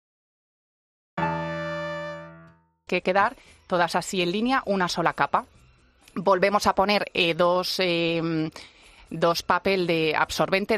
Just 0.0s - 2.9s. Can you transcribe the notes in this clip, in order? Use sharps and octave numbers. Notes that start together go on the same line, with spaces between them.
E2 D5 A5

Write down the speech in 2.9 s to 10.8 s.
que quedar todas así en línea, una sola capa volvemos a poner eh, dos eh, dos papel de absorbente